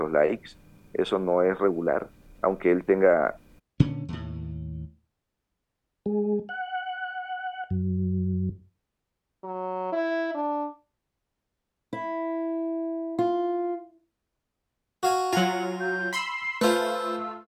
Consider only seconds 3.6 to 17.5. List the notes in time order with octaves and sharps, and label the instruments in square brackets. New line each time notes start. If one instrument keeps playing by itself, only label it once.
[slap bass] A#2 D3 C#4
D#2 A2
[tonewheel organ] G#3
F#5
F#2
[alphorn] F#3
E4
D4
[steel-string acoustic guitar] E4
F4
[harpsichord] F#4 F5 G#5
[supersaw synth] F#3 F4 [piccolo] F#5 [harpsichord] G#5 A#5
[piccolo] G6
[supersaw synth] B5 C6 E6 [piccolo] C7
[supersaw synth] A3 F4 [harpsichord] B4 C5 G#5 [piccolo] E6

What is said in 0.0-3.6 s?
los likes. Eso no es regular, aunque él tenga